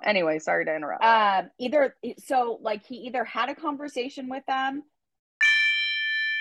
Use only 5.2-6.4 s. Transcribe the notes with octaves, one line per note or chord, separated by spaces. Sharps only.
A6 D7 G7